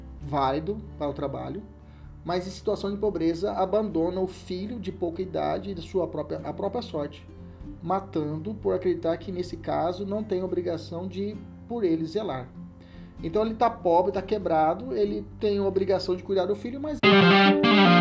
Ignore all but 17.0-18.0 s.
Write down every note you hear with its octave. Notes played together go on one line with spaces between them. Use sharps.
G#3 G4
G3
F3
G3
D4
A#3
G#3
G3
F3 A#3